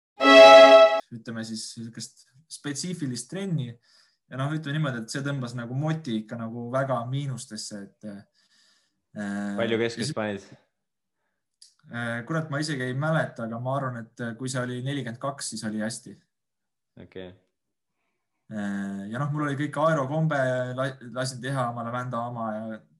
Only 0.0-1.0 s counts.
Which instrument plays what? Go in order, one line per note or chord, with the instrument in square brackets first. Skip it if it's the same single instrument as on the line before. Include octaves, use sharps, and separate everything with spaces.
[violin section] C#4 G#4 E5